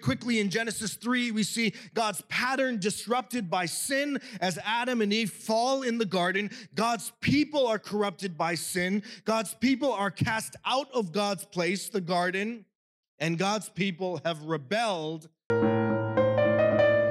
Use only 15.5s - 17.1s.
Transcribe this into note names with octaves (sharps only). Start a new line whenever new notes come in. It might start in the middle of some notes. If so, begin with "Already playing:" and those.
Already playing: A2 A#4
A2
A2
A2 C5
D5
A2
D#5
A2 D#5
D5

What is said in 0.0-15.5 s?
quickly in Genesis 3, we see God's pattern disrupted by sin as Adam and Eve fall in the garden. God's people are corrupted by sin. God's people are cast out of God's place, the garden, and God's people have rebelled